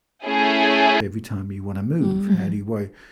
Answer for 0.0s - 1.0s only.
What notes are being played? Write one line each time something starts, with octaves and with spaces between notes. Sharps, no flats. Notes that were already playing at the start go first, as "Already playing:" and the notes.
A3 C#4 E4 G#4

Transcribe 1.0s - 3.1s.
every time you want to move? Mm-hmm. How do you,